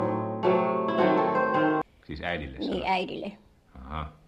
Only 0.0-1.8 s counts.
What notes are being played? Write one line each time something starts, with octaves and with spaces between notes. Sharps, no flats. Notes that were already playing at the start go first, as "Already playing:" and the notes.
Already playing: A2 F#3 A3 C4 D#4
C3 F#3 A3
E4
D#3 F#3 A3 C4 F#4
A4
C5
D#3 A3 C4 C5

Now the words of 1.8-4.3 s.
Siis äidille Niin, äidille. Aha.